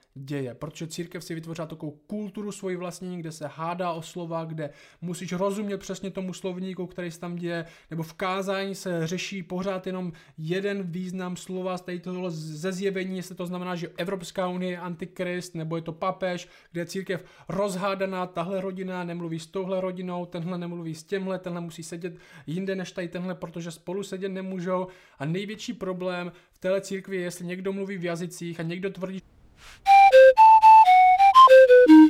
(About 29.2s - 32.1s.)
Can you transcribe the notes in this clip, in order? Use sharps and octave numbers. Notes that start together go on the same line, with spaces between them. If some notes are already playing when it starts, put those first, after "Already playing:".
G5
C5
A5
A5
F#5
G5
C6
C5
B4
D#4